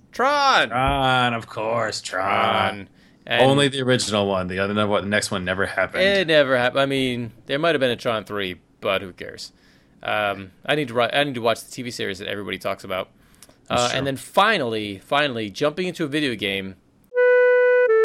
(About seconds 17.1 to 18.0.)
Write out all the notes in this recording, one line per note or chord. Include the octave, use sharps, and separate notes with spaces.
B4
A4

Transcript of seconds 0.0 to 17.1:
Tron. Tron, of course, Tron. Tron. And Only the original one. The other one, the next one never happened. It never happened. I mean, there might have been a Tron three, but who cares? Um, I need to ri- I need to watch the TV series that everybody talks about. Uh, and then finally, finally, jumping into a video game,